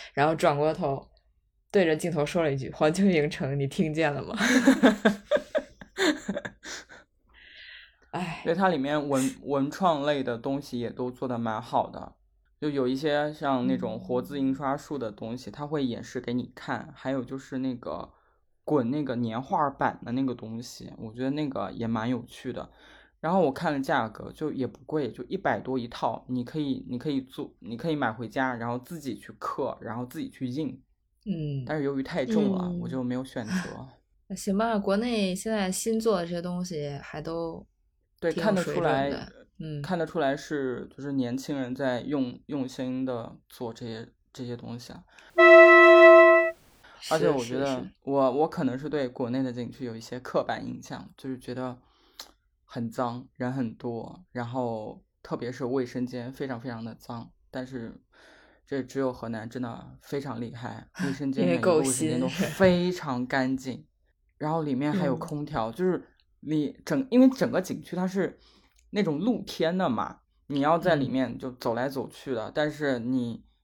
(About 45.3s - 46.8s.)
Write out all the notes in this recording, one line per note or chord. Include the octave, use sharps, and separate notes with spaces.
F4 E5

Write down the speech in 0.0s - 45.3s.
然后转过头对着镜头说了一句：“环球影城，你听见了吗？”哎，对，它里面文文创类的东西也都做的蛮好的，就有一些像那种活字印刷术的东西，它会演示给你看，还有就是那个滚那个年画版的那个东西，我觉得那个也蛮有趣的。然后我看了价格，就也不贵，就一百多一套，你可以你可以做，你可以买回家，然后自己去刻，然后自己去印。嗯，但是由于太重了，嗯我就没有选择。那行吧，国内现在新做的这些东西还都对，看得出来，嗯看得出来是就是年轻人在用用心的做这些这些东西啊。